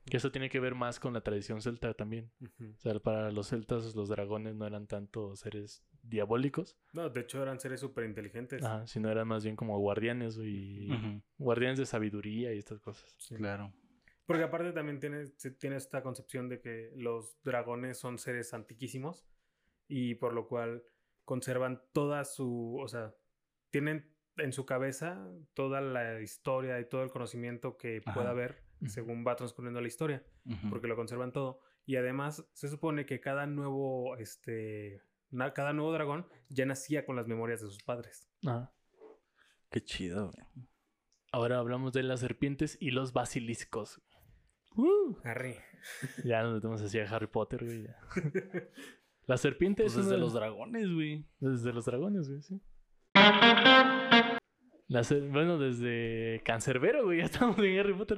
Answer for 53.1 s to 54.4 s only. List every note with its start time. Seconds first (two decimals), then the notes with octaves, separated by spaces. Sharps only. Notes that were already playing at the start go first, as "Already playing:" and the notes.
53.16 G3
53.20 G#3
53.42 A#3
53.66 C4
54.12 A#3